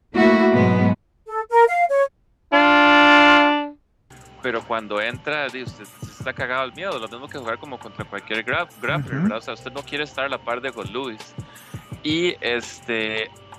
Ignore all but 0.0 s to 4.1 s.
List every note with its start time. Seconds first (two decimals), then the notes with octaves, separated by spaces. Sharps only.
0.14 A3 A#3 E4 F#4
0.52 G#2 B2 F#3 G#3 B3
1.27 A4
1.50 A#4
1.68 F5
1.89 C#5
2.53 D4 F4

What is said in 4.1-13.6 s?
pero cuando entra, usted, está cagado al miedo, lo mismo que jugar como contra cualquier grap, grappler, Ujú. ¿verdad? O sea, usted no quiere estar a la par de Gold Lewis. Y este,